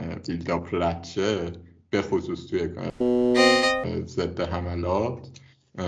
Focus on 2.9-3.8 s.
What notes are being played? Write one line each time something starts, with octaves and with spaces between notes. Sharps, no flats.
B2
C4 D#5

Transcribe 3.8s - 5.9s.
ضد حملات